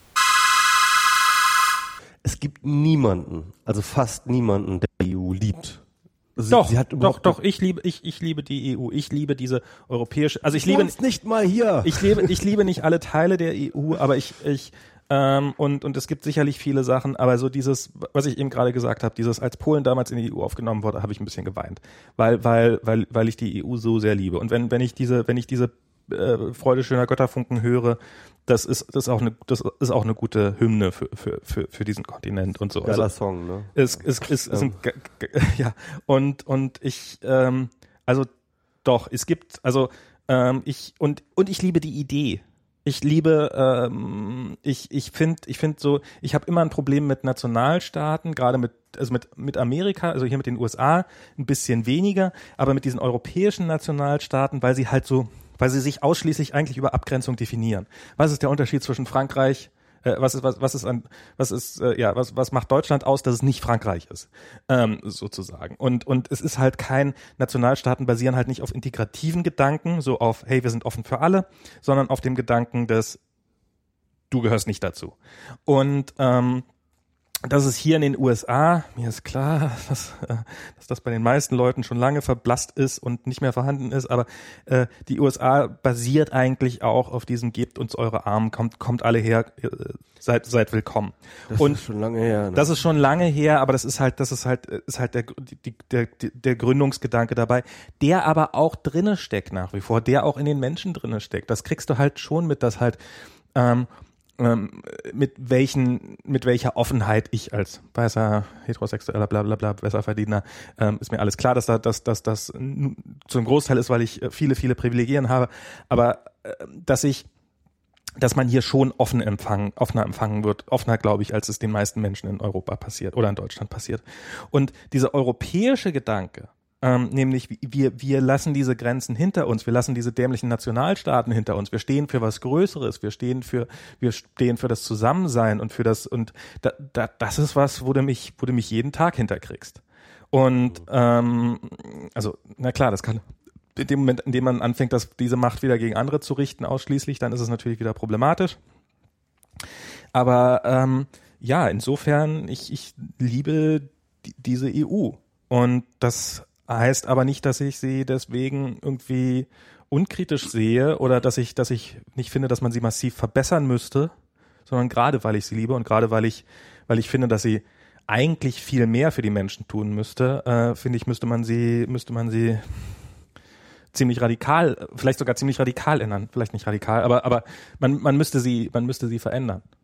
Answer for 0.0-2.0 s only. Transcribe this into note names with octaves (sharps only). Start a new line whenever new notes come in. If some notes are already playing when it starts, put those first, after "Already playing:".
C6 D#6 E6 F#6 G#6 B6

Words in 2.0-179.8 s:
Es gibt niemanden, also fast niemanden, der die EU liebt. Also doch, sie doch, doch, ich liebe, ich, ich liebe die EU. Ich liebe diese europäische, also ich liebe. nicht mal hier. Ich liebe, ich liebe nicht alle Teile der EU, aber ich, ich, ähm, und, und es gibt sicherlich viele Sachen, aber so dieses, was ich eben gerade gesagt habe, dieses, als Polen damals in die EU aufgenommen wurde, habe ich ein bisschen geweint. Weil, weil, weil, weil ich die EU so sehr liebe. Und wenn, wenn ich diese, wenn ich diese äh, Freude schöner Götterfunken höre, das ist, das ist auch eine, das ist auch eine gute Hymne für, für, für, für diesen Kontinent und so. Geiler also, Song, ne? Ist, ist, ist, ist ein, ja. Und, und ich, ähm, also doch, es gibt, also ähm, ich, und, und ich liebe die Idee. Ich liebe, ähm, ich, ich finde, ich finde so, ich habe immer ein Problem mit Nationalstaaten, gerade mit, also mit, mit Amerika, also hier mit den USA ein bisschen weniger, aber mit diesen europäischen Nationalstaaten, weil sie halt so, weil sie sich ausschließlich eigentlich über Abgrenzung definieren. Was ist der Unterschied zwischen Frankreich, äh, was ist was was ist an was ist äh, ja was was macht Deutschland aus, dass es nicht Frankreich ist? Ähm, sozusagen. Und und es ist halt kein Nationalstaaten basieren halt nicht auf integrativen Gedanken so auf hey wir sind offen für alle, sondern auf dem Gedanken des du gehörst nicht dazu. Und ähm, dass es hier in den USA, mir ist klar, dass, äh, dass das bei den meisten Leuten schon lange verblasst ist und nicht mehr vorhanden ist, aber äh, die USA basiert eigentlich auch auf diesem Gebt uns eure Armen, kommt, kommt alle her, äh, seid, seid willkommen. Das und ist schon lange her. Ne? Das ist schon lange her, aber das ist halt, das ist halt, ist halt der, die, der, der Gründungsgedanke dabei, der aber auch drinne steckt nach wie vor, der auch in den Menschen drinne steckt. Das kriegst du halt schon mit, dass halt ähm, ähm, mit welchen, mit welcher Offenheit ich als weißer, heterosexueller, bla bla bla, Besserverdiener, ähm, ist mir alles klar, dass da, dass, dass das zum Großteil ist, weil ich äh, viele, viele Privilegien habe, aber äh, dass ich dass man hier schon offen empfangen, offener empfangen wird, offener, glaube ich, als es den meisten Menschen in Europa passiert oder in Deutschland passiert. Und dieser europäische Gedanke, ähm, nämlich wir, wir lassen diese Grenzen hinter uns, wir lassen diese dämlichen Nationalstaaten hinter uns, wir stehen für was Größeres, wir stehen für, wir stehen für das Zusammensein und für das, und da, da, das ist was, wo du mich, wo du mich jeden Tag hinterkriegst. Und ähm, also, na klar, das kann in dem Moment, in dem man anfängt, dass diese Macht wieder gegen andere zu richten, ausschließlich, dann ist es natürlich wieder problematisch. Aber ähm, ja, insofern, ich, ich liebe die, diese EU. Und das Heißt aber nicht, dass ich sie deswegen irgendwie unkritisch sehe oder dass ich, dass ich nicht finde, dass man sie massiv verbessern müsste, sondern gerade weil ich sie liebe und gerade weil ich, weil ich finde, dass sie eigentlich viel mehr für die Menschen tun müsste, äh, finde ich, müsste man sie, müsste man sie ziemlich radikal, vielleicht sogar ziemlich radikal ändern, vielleicht nicht radikal, aber aber man man müsste sie, man müsste sie verändern.